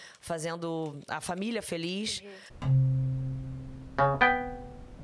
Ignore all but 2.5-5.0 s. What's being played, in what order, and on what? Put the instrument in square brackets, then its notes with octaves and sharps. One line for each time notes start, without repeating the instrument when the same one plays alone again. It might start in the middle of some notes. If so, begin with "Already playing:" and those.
[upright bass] C3
[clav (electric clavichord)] C#3
B3 G5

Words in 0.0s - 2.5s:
fazendo a família feliz.